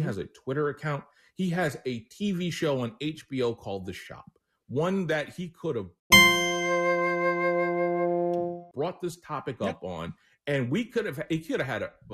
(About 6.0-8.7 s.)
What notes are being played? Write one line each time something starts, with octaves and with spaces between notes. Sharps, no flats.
F3 C5 C6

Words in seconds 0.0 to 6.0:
has a Twitter account, he has a TV show on HBO called The Shop, one that he could have